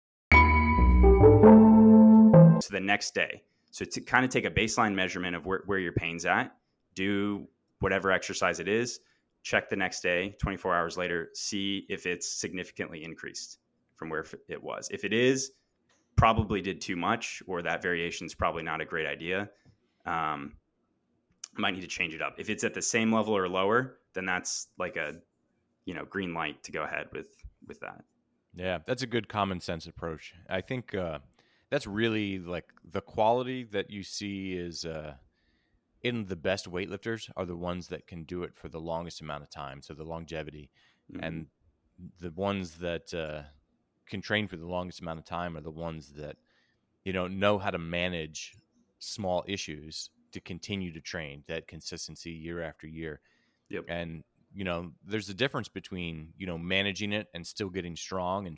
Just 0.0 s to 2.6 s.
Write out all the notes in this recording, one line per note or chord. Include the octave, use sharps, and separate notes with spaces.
D#2 B5 C#7
B1
G4
G#2 D4 A4
A3 A4 C5 A5
E3 C5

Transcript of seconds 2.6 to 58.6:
So the next day. So to kind of take a baseline measurement of where, where your pain's at do whatever exercise it is, check the next day, 24 hours later, see if it's significantly increased from where it was. If it is, probably did too much, or that variation is probably not a great idea. Um, might need to change it up. If it's at the same level or lower, then that's like a you know green light to go ahead with with that. Yeah, that's a good common sense approach. I think uh, that's really like the quality that you see is. Uh, in the best weightlifters are the ones that can do it for the longest amount of time, so the longevity, mm-hmm. and the ones that uh, can train for the longest amount of time are the ones that you know know how to manage small issues to continue to train that consistency year after year. Yep. And you know, there's a difference between you know managing it and still getting strong and